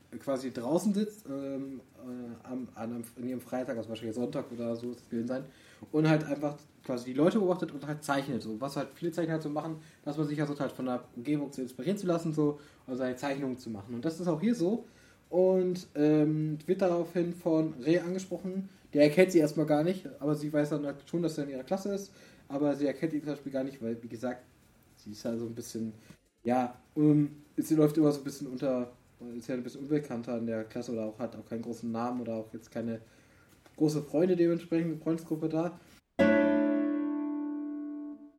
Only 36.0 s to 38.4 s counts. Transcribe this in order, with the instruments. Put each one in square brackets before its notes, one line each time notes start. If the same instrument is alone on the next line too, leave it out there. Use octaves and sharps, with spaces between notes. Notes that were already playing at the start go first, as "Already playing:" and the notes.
[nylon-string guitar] A3 D4 E4 C#5 E5